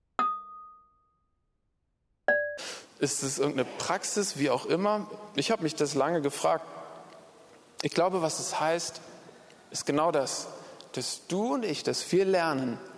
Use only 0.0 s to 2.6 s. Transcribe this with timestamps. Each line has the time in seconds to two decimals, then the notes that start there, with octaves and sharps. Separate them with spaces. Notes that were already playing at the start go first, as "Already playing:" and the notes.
0.19 D#6
2.28 D5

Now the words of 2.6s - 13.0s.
Ist es irgendeine Praxis, wie auch immer? Ich habe mich das lange gefragt. Ich glaube, was es heißt, ist genau das, dass du und ich, dass wir lernen,